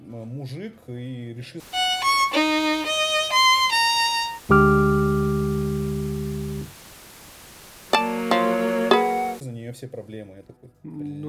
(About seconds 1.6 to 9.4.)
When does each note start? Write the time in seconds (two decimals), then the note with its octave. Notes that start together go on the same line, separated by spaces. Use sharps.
1.74 F#5
2.04 C#6
2.34 D#4
2.86 D#5
3.33 C6
3.72 A#5
4.49 D2 D3 G#3 G4 D6 F6
7.93 F#3 A#3 D5 A5
8.31 F3 C#5
8.91 G#4 B4 F#5